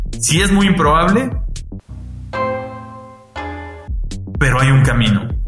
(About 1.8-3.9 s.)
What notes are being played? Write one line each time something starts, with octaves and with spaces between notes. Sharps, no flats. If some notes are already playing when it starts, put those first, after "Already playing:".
B1 F#2 B2
E1 A2 A3 C4 G4 C5
E2 D4 G#4 D5